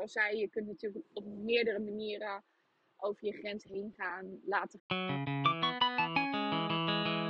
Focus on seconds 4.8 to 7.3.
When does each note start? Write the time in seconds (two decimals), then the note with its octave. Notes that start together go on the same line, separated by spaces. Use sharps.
4.91 F#3
5.09 C#3
5.27 C#3
5.45 E3 D6
5.62 B3 C#6
5.81 B3 B5
5.98 E3 A5
6.16 C#4 G#5
6.34 G#3
6.52 E3
6.70 E3
6.88 G#3
7.05 E3